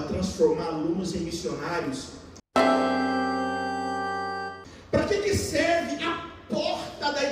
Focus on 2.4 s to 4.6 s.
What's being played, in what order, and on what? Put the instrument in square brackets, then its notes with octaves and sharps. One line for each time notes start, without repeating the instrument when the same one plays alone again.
[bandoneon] F#2 G4 G6 [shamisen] D3 F4 G#4 [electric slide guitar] C4 [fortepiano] E5